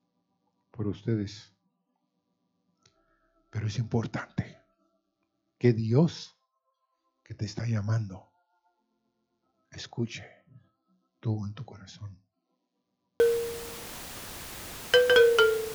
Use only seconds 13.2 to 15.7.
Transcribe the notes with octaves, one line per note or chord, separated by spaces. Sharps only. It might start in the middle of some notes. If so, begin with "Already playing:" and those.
Already playing: A#4
B4
B4
A#4
A4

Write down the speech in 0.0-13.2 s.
por ustedes. Pero es importante que Dios que te está llamando escuche tú en tu corazón